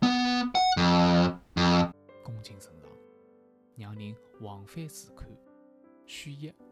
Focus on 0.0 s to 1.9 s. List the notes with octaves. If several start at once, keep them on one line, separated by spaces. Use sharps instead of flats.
B3
F#5
F2
F2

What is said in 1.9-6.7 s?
恭敬呈上，让人往返试看，选一